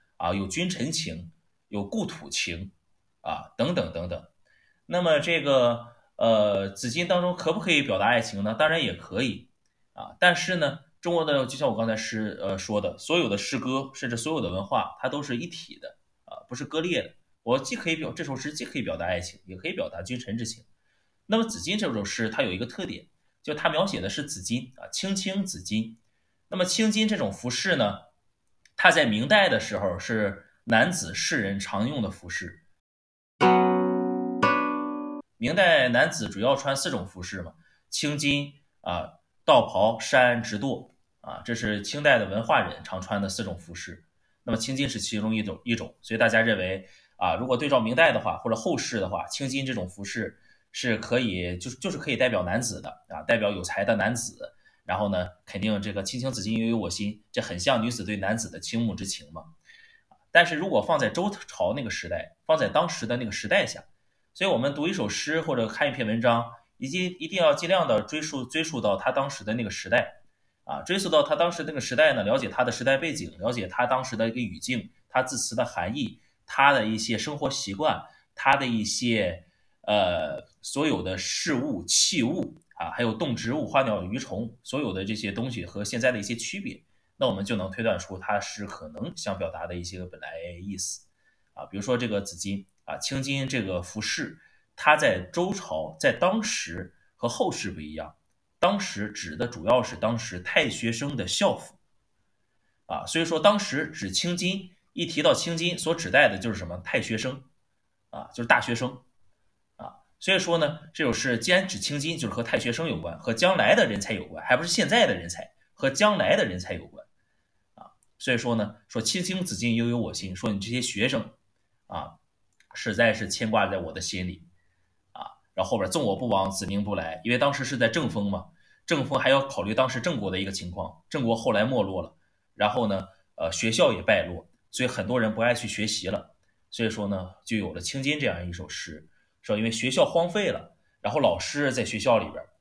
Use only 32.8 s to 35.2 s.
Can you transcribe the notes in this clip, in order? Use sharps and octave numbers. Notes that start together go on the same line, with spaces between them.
F#3 B3 C#4 F#5
D4 B4 C#5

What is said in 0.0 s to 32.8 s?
啊，有君臣情，有故土情，啊，等等等等。那么这个呃，《子衿》当中可不可以表达爱情呢？当然也可以，啊，但是呢。中国的就像我刚才诗呃说的，所有的诗歌甚至所有的文化，它都是一体的啊，不是割裂的。我既可以表这首诗，既可以表达爱情，也可以表达君臣之情。那么《紫金》这首诗，它有一个特点，就它描写的是紫金啊，青青紫金。那么青金这种服饰呢，它在明代的时候是男子士人常用的服饰。